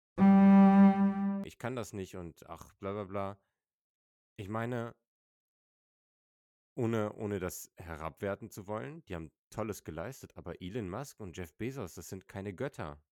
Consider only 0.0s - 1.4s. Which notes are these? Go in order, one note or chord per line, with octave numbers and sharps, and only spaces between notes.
G3